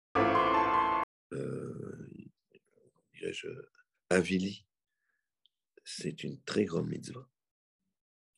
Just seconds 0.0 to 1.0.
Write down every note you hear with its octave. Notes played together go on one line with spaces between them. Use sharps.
A1 A2 A3 C4 F4 D6
C6
A5
C6